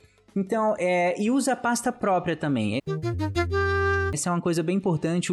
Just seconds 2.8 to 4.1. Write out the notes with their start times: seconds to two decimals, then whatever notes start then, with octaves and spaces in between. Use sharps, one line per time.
2.87 D#3 G4
3.03 A#2 F4
3.14 F2
3.19 G2 D#4
3.35 F2 F4
3.51 G4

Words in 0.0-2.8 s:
Então, é, e usa pasta própria também.